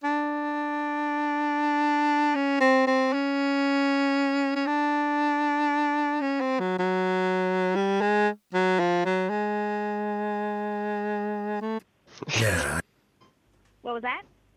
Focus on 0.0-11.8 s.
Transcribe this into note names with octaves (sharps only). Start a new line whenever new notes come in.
D4
C#4
C4
C4
C#4
C#4
D4
C#4
C4
F#3
F#3
G3
G#3
F#3
F3
F#3
G#3
A3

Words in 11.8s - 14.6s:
Yeah, what was that?